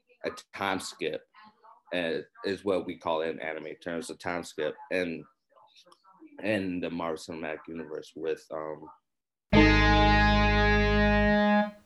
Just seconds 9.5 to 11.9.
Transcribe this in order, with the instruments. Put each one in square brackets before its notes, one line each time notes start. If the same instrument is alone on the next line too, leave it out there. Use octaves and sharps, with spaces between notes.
[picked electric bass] G#1 [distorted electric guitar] G#3 [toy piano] D#4 A4 D#5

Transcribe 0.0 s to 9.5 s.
a time skip, and is what we call it in anime terms, a time skip, and in the Marvel Cinematic Universe with um,